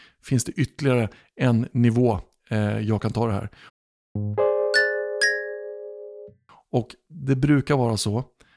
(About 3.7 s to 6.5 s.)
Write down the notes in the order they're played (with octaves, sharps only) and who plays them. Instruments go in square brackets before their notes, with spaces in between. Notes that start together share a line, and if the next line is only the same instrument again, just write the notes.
[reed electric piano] G#2
G#4 C5 D5
[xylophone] F#6 A6
G#6 A#6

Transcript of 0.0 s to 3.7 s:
Finns det ytterligare en nivå eh, jag kan ta det här?